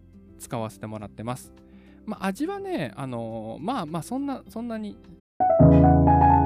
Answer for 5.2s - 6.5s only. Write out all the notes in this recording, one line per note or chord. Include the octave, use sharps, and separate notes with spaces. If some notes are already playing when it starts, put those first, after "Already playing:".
F#5
E5
E2 C#3 E3 D#5
F#5
G#5
G#5
A5